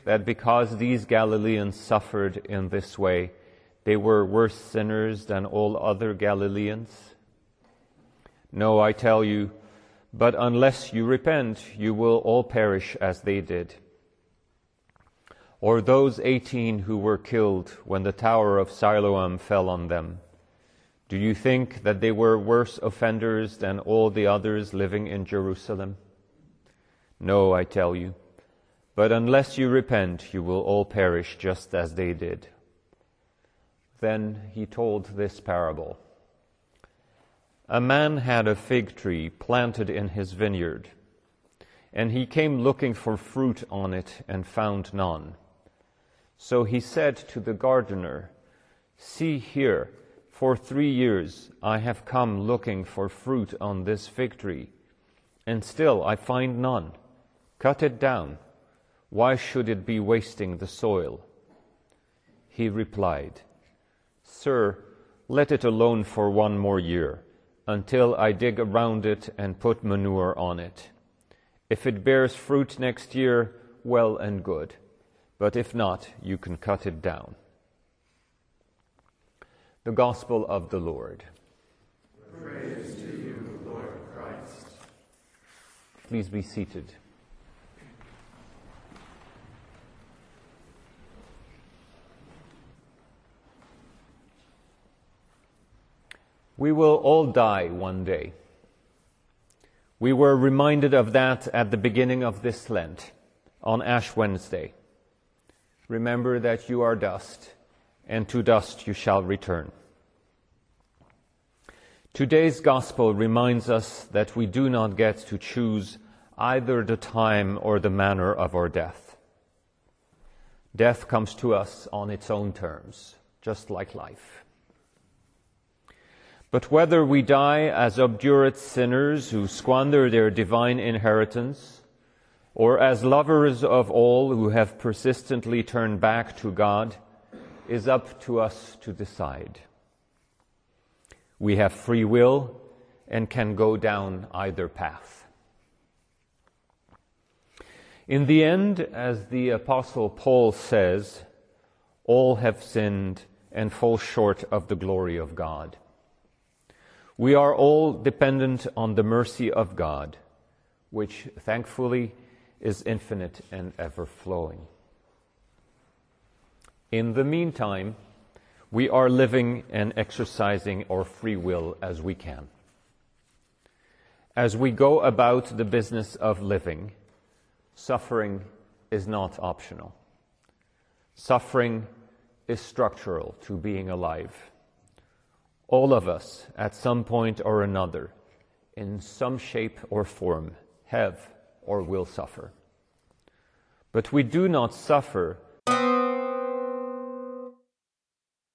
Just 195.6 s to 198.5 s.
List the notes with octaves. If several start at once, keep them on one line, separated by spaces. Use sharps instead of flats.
B3 C4